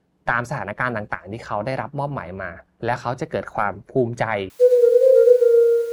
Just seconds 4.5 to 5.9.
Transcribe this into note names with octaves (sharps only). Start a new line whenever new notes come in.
B4
B4
A#4
B4
C5
A#4
B4
A#4